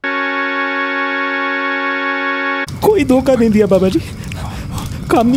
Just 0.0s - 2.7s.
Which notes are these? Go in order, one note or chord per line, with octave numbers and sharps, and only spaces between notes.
C#4 F#4 A#4 C#5 G#5 A5